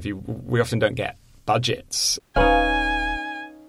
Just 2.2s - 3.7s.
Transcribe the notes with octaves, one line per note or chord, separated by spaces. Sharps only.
D#1 C#4 D#4 B4 F5 G#5